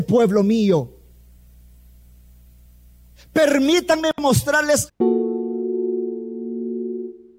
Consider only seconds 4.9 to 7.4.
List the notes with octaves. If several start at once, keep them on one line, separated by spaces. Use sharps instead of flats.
A#3 F4 F#4 A4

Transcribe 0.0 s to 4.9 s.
pueblo mío. Permítanme mostrarles